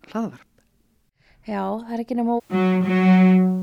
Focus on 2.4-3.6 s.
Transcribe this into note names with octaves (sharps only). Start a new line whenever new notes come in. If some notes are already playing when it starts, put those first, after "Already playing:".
F#3
F#3